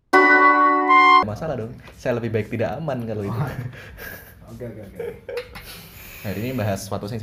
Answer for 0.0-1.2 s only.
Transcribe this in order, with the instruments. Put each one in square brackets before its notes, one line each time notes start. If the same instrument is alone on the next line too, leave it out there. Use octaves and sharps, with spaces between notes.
[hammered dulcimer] D4 F#4 B5
[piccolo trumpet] C6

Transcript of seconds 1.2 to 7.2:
masalah dong. Saya lebih baik tidak aman kalau itu. Oke, oke, oke. Hari ini bahas sesuatu yang